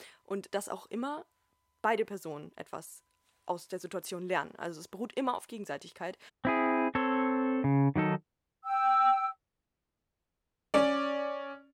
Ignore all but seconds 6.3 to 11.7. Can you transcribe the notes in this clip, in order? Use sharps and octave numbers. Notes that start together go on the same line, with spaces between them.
C4 E4 G#4
C4 A4 C#5
C#3
D#3 F#3 D#4 A4
G5 E6
C#4 D5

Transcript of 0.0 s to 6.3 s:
und dass auch immer beide Personen etwas aus der Situation lernen. Also es beruht immer auf Gegenseitigkeit.